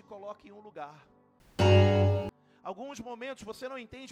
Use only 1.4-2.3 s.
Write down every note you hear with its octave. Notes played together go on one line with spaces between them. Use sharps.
G2 F#4 G#4 A#5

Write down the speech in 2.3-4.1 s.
Alguns momentos você não entende